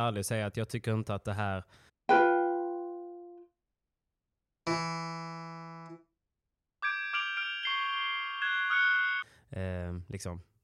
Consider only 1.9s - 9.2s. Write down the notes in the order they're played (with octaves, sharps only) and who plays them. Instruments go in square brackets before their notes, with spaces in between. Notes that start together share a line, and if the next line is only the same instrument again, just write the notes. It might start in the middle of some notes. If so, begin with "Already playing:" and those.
[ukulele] F4 G#4 B4 G5
[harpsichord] E3
[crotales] D6 G6 G#6 D7
D6 F6 D7 F7 F#7
F6 D7
C#6 C7 G7
F#6 G#6 E7
D#6 F6 F#6 C#7